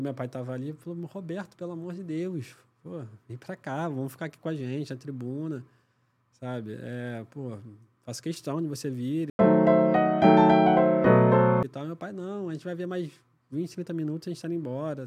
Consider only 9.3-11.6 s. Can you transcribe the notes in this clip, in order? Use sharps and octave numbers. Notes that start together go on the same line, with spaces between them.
D#3 F#3 A3 C5 E5
C5 E5
D#5 F#5
D#3 F#3 A3 E5 G5
A5
E5 G5
F#5
C5 E5
B2 F#3 A3 B4 D#5
A4 C5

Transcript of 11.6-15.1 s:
e tal. Meu pai, não, a gente vai ver mais 20, 30 minutos, a gente tá indo embora,